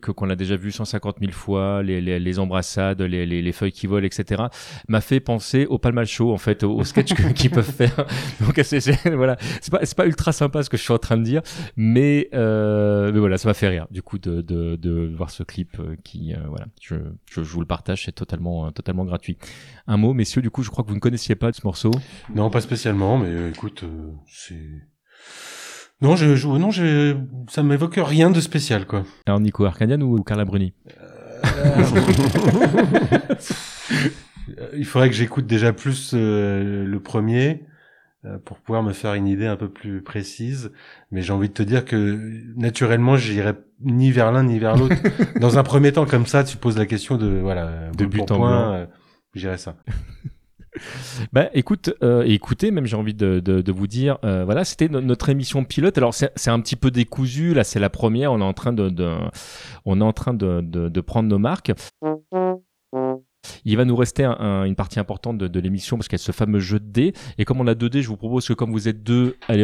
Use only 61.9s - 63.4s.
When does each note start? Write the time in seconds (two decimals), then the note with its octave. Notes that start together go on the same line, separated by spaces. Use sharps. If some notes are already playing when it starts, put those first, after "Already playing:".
62.03 D#3
62.33 F#3
62.93 C3